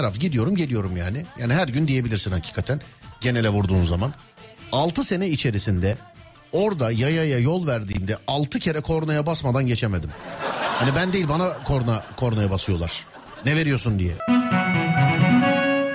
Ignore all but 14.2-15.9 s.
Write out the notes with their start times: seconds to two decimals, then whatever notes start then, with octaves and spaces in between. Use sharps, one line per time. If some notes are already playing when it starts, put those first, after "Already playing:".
Already playing: E5
14.28 B3
14.52 F#3 F#5
14.74 E3
14.96 C#3 F#5
15.08 E3
15.20 F#3
15.30 B3
15.42 C#4 C#5